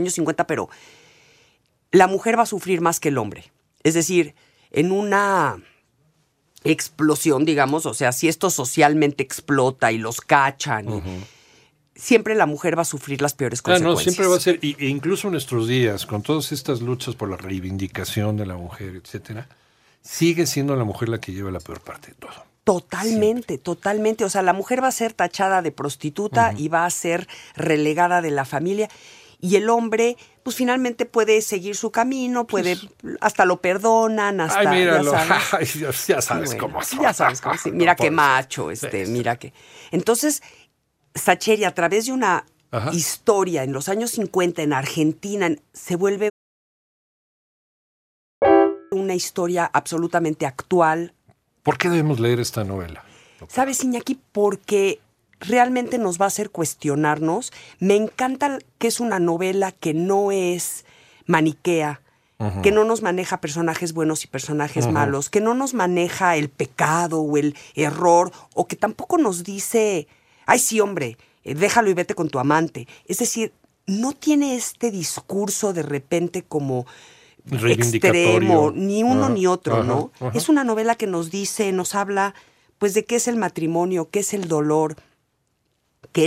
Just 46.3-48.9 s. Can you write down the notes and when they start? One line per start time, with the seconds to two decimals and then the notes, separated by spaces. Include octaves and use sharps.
48.42 C#5
48.44 G4
48.47 E4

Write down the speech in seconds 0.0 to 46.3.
años 50, pero la mujer va a sufrir más que el hombre. Es decir, en una explosión, digamos, o sea, si esto socialmente explota y los cachan, siempre la mujer va a sufrir las peores Ah, no, consecuencias. siempre va a ser, y- e incluso en nuestros días, con todas estas luchas por la reivindicación de la mujer, etcétera, sigue siendo la mujer la que lleva la peor parte de todo. Totalmente, totalmente. O sea, la mujer va a ser tachada de prostituta y va a ser relegada de la familia. Y el hombre, pues finalmente puede seguir su camino, puede, hasta lo perdonan, hasta. Ay, míralo, ya sabes. ay, ya, ya sabes Sí, bueno, cómo son. Ya sabes cómo sí. Mira qué macho, este, Sí, mira que. Entonces, Sacheri, a través de una Ajá. historia en los años 50 en Argentina, en- se vuelve